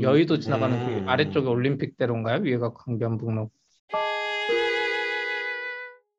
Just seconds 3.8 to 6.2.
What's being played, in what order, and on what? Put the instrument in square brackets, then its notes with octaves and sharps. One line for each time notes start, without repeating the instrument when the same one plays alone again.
[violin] G#4 [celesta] D#5 A5 D6
[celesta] F4 A#4 [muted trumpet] B4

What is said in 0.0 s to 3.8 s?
여의도 지나가는 음. 그 아래쪽에 올림픽대로인가요? 위에가 강변북로.